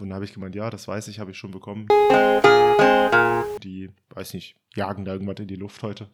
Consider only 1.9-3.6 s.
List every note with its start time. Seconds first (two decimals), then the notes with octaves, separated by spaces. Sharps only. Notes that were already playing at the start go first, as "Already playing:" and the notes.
Already playing: G#4
2.10 G#3 C4
2.44 A#2 G#4
2.79 G#3 C4
3.12 A#2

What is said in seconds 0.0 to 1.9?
Und da habe ich gemeint, ja, das weiß ich, habe ich schon bekommen.